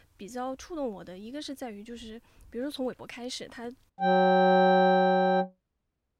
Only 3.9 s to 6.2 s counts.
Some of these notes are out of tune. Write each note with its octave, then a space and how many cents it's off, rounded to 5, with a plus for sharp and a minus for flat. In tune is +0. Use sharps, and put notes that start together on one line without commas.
F#3 +0 G5 +0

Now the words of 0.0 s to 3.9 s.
比较触动我的一个是在于就是，比如说从韦伯开始，他。